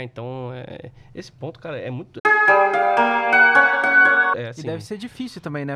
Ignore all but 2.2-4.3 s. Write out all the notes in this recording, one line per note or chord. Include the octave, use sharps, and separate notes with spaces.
G#4
G3
F5
A#3
F#5
C#4
F#5
C#5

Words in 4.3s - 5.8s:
É, assim, E deve ser difícil também, né?